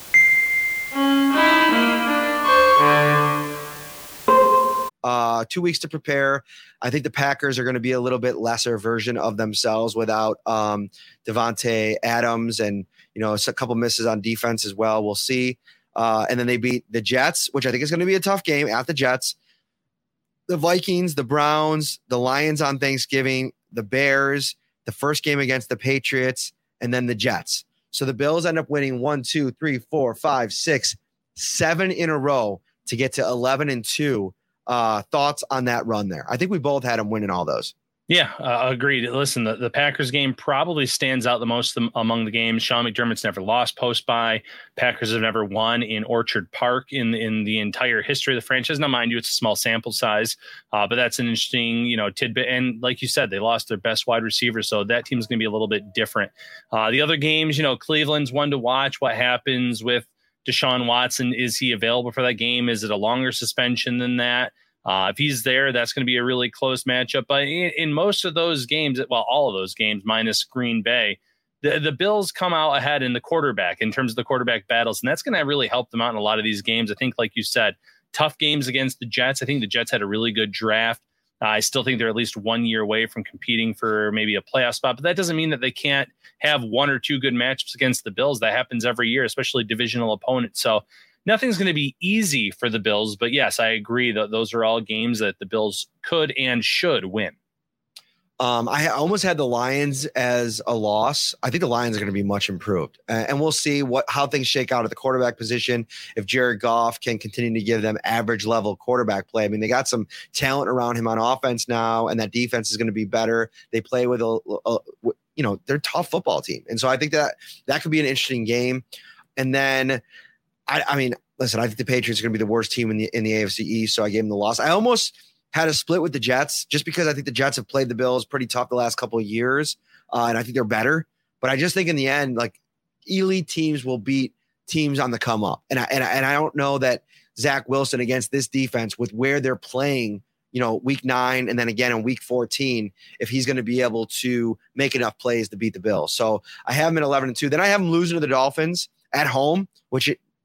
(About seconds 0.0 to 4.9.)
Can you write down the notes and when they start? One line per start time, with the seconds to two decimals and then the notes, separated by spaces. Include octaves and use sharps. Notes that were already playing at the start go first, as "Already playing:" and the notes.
0.14 C7
0.93 C#4
1.32 D#4 E4
1.71 A#3
2.07 D4
2.45 C5 C#6
2.78 D3
4.28 C5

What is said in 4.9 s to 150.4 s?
Uh, two weeks to prepare. I think the Packers are going to be a little bit lesser version of themselves without um, Davante Adams and you know a couple misses on defense as well. We'll see. Uh, and then they beat the Jets, which I think is going to be a tough game at the Jets. The Vikings, the Browns, the Lions on Thanksgiving, the Bears, the first game against the Patriots, and then the Jets. So the Bills end up winning one, two, three, four, five, six, seven in a row to get to 11 and two. Uh, thoughts on that run there? I think we both had them winning all those. Yeah, uh, agreed. Listen, the, the Packers game probably stands out the most among the games. Sean McDermott's never lost post by. Packers have never won in Orchard Park in in the entire history of the franchise. Now, mind you, it's a small sample size, uh, but that's an interesting you know tidbit. And like you said, they lost their best wide receiver, so that team is going to be a little bit different. Uh, the other games, you know, Cleveland's one to watch. What happens with Deshaun Watson? Is he available for that game? Is it a longer suspension than that? Uh, if he's there, that's going to be a really close matchup. But in, in, most of those games, well, all of those games minus Green Bay, the, the Bills come out ahead in the quarterback in terms of the quarterback battles. And that's going to really help them out in a lot of these games. I think, like you said, tough games against the Jets. I think the Jets had a really good draft. Uh, I still think they're at least one year away from competing for maybe a playoff spot, but that doesn't mean that they can't have one or two good matchups against the Bills. That happens every year, especially divisional opponents. So nothing's going to be easy for the Bills, but yes, I agree that those are all games that the Bills could and should win. Um, I almost had the Lions as a loss. I think the Lions are going to be much improved, uh, and we'll see what how things shake out at the quarterback position. If Jared Goff can continue to give them average level quarterback play, I mean, they got some talent around him on offense now, and that defense is going to be better. They play with a, a, a you know, they're a tough football team, and so I think that that could be an interesting game. And then I, I mean, listen, I think the Patriots are going to be the worst team in the in the AFC East, so I gave them the loss. I almost had a split with the Jets just because I think the Jets have played the Bills pretty tough the last couple of years, uh, and I think they're better. But I just think in the end, like elite teams will beat teams on the come up, and I, and I, and I don't know that Zach Wilson against this defense with where they're playing you know, week nine and then again in week 14 if he's going to be able to make enough plays to beat the Bills. So I have him at 11 and 2. Then I have him losing to the Dolphins at home, which it,